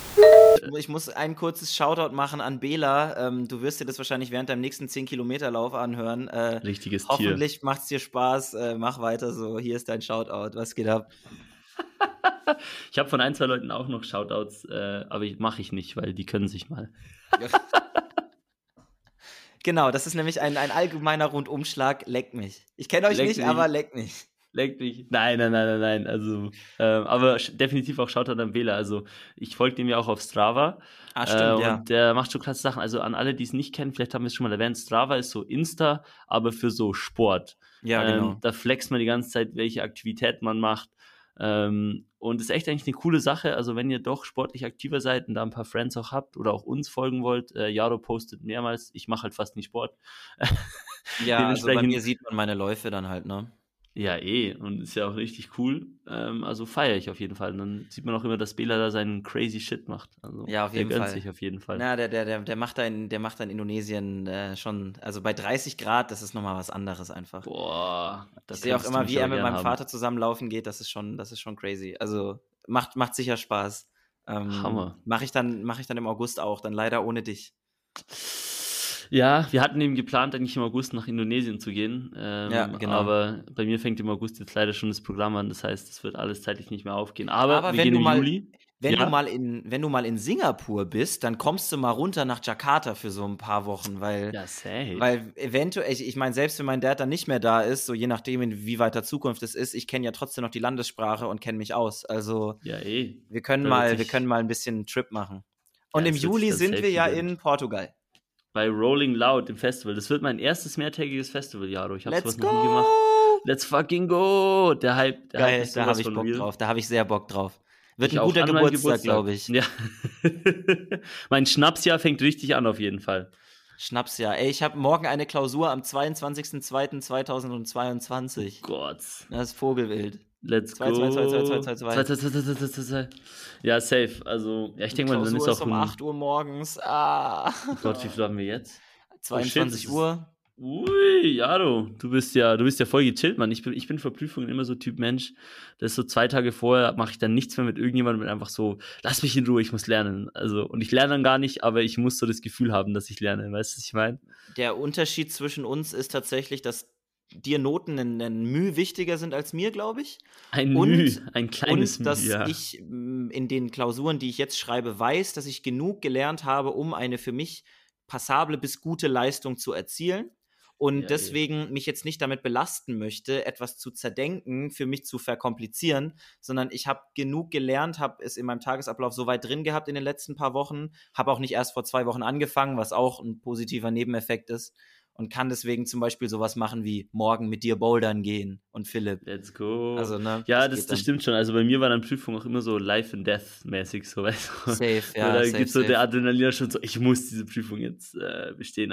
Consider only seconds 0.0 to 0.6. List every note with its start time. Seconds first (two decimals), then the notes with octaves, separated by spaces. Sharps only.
0.17 G#4
0.23 A4 D#5
0.33 E5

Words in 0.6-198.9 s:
Ich, ich, muss ein kurzes Shoutout machen an Bela. Ähm, du wirst dir das wahrscheinlich während deinem nächsten 10-Kilometer-Lauf anhören. Äh, Richtiges hoffentlich Tier. Hoffentlich macht's dir Spaß. Äh, mach weiter so. Hier ist dein Shoutout. Was geht ab? ich habe von ein, zwei Leuten auch noch Shoutouts, äh, aber mache ich nicht, weil die können sich mal. Genau, das ist nämlich ein, ein allgemeiner Rundumschlag. Leck mich. Ich kenne euch leck nicht, mich. aber leck mich. Leck mich. Nein, nein, nein, nein, nein. Also, ähm, aber definitiv auch schaut er dann Wähler. Also, ich folge dem ja auch auf Strava. Ah, stimmt, äh, ja. Und der macht schon klasse Sachen. Also, an alle, die es nicht kennen, vielleicht haben wir es schon mal erwähnt. Strava ist so Insta, aber für so Sport. Ja, genau. Ähm, da flext man die ganze Zeit, welche Aktivität man macht. Ähm, und ist echt eigentlich eine coole Sache. Also wenn ihr doch sportlich aktiver seid und da ein paar Friends auch habt oder auch uns folgen wollt, äh, Jaro postet mehrmals. Ich mache halt fast nie Sport. ja, also bei mir sieht man meine Läufe dann halt, ne? Ja, eh. Und ist ja auch richtig cool. Ähm, also feiere ich auf jeden Fall. Und dann sieht man auch immer, dass Bela da seinen crazy Shit macht. Also ja, auf jeden der Fall. sich auf jeden Fall. Na, der, der, der, der macht da in, der macht da in Indonesien äh, schon, also bei 30 Grad, das ist nochmal was anderes einfach. Boah. Das ich sehe auch immer, wie er mit meinem haben. Vater zusammenlaufen geht. Das ist schon, das ist schon crazy. Also macht, macht sicher Spaß. Ähm, Hammer. Mache ich dann, mache ich dann im August auch, dann leider ohne dich. Ja, wir hatten eben geplant, eigentlich im August nach Indonesien zu gehen. Ähm, ja, genau. Aber bei mir fängt im August jetzt leider schon das Programm an. Das heißt, es wird alles zeitlich nicht mehr aufgehen. Aber, aber wir gehen im mal, Juli. Wenn ja? du mal in, wenn du mal in Singapur bist, dann kommst du mal runter nach Jakarta für so ein paar Wochen, weil, ja, safe. weil eventuell, ich, ich meine, selbst wenn mein Dad dann nicht mehr da ist, so je nachdem, in wie weiter Zukunft es ist, ich kenne ja trotzdem noch die Landessprache und kenne mich aus. Also, ja, eh. wir können mal, wir können mal ein bisschen Trip machen. Und ja, im Juli sind wir ja in Portugal bei Rolling Loud im Festival. Das wird mein erstes mehrtägiges Festival, Jaro. Ich habe sowas noch nie gemacht. Let's fucking go! Der Hype, der Geil, Hype da habe ich Bock real. drauf. Da habe ich sehr Bock drauf. Wird ich ein guter Geburtstag, Geburtstag. glaube ich. Ja. mein Schnapsjahr fängt richtig an auf jeden Fall. Schnapsjahr. Ey, ich habe morgen eine Klausur am 22.02.2022. Oh Gott. Das ist Vogelwild. Let's go. 2, 2, 2, 2, 2, 2. Ja, safe. Also, ja, ich denke mal, dann ist auch um 8 Uhr morgens. Ah. Oh Gott, wie viel haben wir jetzt? 22 oh, Uhr. Ui, Jaro, du bist ja, du bist ja voll gechillt, Mann. Ich bin, ich bin für Prüfungen immer so Typ Mensch. Das ist so zwei Tage vorher mache ich dann nichts mehr mit irgendjemandem und einfach so, lass mich in Ruhe, ich muss lernen. Also, und ich lerne dann gar nicht, aber ich muss so das Gefühl haben, dass ich lerne. Weißt du, was ich meine? Der Unterschied zwischen uns ist tatsächlich, dass dir Noten ein, ein Mühe wichtiger sind als mir, glaube ich. Ein und, Müh, ein kleines Und dass ja. ich mm, in den Klausuren, die ich jetzt schreibe, weiß, dass ich genug gelernt habe, um eine für mich passable bis gute Leistung zu erzielen. Und ja, deswegen ja. mich jetzt nicht damit belasten möchte, etwas zu zerdenken, für mich zu verkomplizieren, sondern ich habe genug gelernt, habe es in meinem Tagesablauf so weit drin gehabt in den letzten paar Wochen, habe auch nicht erst vor zwei Wochen angefangen, was auch ein positiver Nebeneffekt ist und kann deswegen zum Beispiel sowas machen wie morgen mit dir bouldern gehen und Philipp. Let's go. Also, ne, ja, das, das, das stimmt schon. Also bei mir war dann Prüfung auch immer so Life and Death mäßig, so weißt du. Safe, ja. da gibt so der Adrenalin schon so, ich muss diese Prüfung jetzt äh, bestehen.